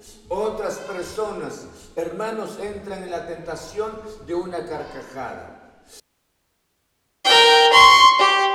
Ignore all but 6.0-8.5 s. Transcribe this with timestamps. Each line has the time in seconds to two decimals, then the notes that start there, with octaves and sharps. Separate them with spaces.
7.25 A#4 G5
7.72 C6 C#6
8.19 G4